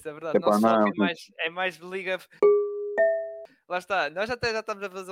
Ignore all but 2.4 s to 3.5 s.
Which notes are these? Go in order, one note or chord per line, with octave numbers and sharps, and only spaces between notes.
G#4
E5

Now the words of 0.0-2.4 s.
isso é verdade. Epá, não, é, mais, é mais liga,